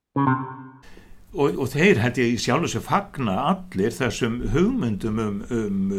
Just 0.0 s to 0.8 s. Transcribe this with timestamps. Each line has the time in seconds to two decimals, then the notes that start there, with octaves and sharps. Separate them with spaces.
0.16 C#3
0.27 C3